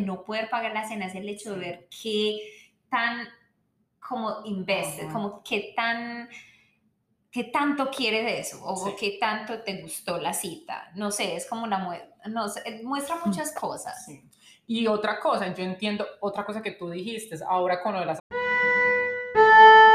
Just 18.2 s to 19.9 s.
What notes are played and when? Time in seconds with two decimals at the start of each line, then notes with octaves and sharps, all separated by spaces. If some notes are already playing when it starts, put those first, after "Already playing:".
18.34 B4
19.36 A4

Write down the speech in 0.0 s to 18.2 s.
no poder pagar la cena, es el hecho de ver qué tan como investe, como qué tan qué tanto quieres de eso o qué tanto te gustó la cita. No sé, es como una no muestra mm. muchas cosas. Y otra cosa, yo entiendo, otra cosa que tú dijiste, ahora con lo de las